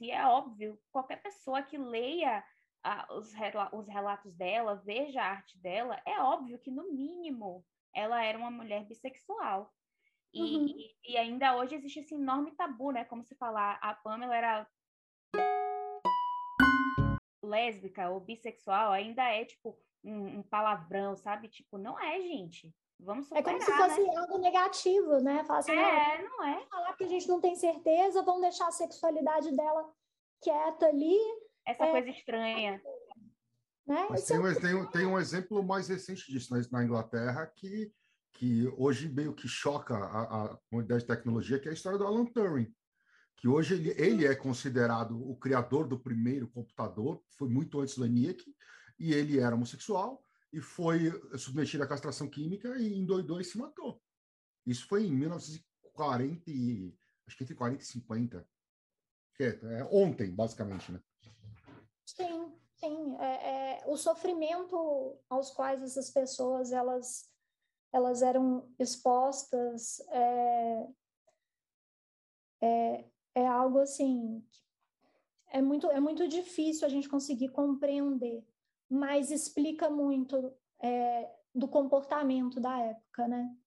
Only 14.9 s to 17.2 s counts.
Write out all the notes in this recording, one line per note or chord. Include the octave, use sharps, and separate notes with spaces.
G#4 F#5
B5
C4 C#4 C6 F#6
A#1 G#2 C#3